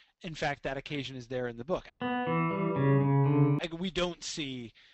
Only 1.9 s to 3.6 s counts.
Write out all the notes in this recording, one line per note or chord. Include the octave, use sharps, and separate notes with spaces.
B3
E3
G3
C#3
C#3
D3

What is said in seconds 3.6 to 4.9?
I, we don't see